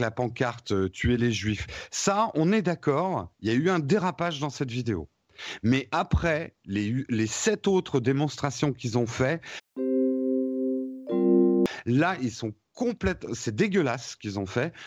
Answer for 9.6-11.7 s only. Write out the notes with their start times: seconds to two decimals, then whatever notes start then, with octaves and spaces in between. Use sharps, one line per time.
9.76 C4 G4 C5
11.07 G3 C4 F4 A#4 D5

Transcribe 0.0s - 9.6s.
la pancarte euh, tuer les juifs, ça, on est d'accord, il y a eu un dérapage dans cette vidéo. Mais après, les, les sept autres démonstrations qu'ils ont fait,